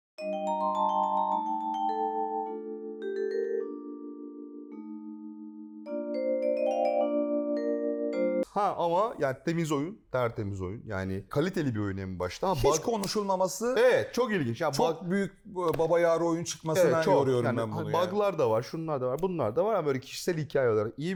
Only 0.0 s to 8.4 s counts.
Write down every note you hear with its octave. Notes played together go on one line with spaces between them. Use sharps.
G3 D4 F4 D#5
G5
A#5
C6
A5
G5
A5
A#5
A3 D#4 A5
G5
A5
G5
A4
A3 D4 F4
G4
A4
A#4
A4
A#3 D4 F4
A3 D#4
A#3 D4 F4 D5
C5
D5
D#5
G5
F5
D5
A#3 D4 F4
A#4
G3 A#3 D4 F4 C5